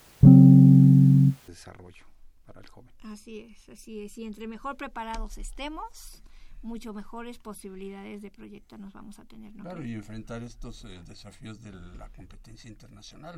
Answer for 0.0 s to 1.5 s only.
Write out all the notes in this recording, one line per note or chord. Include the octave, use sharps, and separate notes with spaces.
C#3 F#3 C4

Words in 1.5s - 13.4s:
desarrollo para el joven. Así es, así es. Y entre mejor preparados estemos, mucho mejores posibilidades de proyecto nos vamos a tener. Claro, y enfrentar estos eh, desafíos de la competencia internacional,